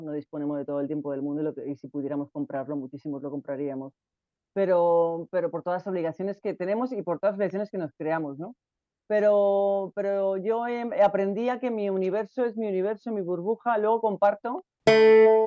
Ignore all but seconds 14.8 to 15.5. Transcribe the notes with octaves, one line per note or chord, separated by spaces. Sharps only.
A3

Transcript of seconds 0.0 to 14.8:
No disponemos de todo el tiempo del mundo y, lo que, y si pudiéramos comprarlo, muchísimos lo compraríamos. Pero, pero por todas las obligaciones que tenemos y por todas las obligaciones que nos creamos, ¿no? pero, pero yo aprendí a que mi universo es mi universo, mi burbuja, luego comparto